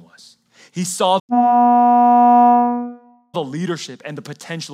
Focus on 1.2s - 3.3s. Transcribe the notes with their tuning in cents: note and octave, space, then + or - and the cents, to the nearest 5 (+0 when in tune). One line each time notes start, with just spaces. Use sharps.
B3 -35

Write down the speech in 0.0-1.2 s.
was. He saw